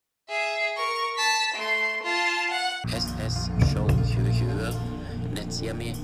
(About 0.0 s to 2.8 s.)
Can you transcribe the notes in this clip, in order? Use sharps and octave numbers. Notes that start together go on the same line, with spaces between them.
G#4 E5
A#4 C#6
A5 B6
A3 C6
F4 A5
F#5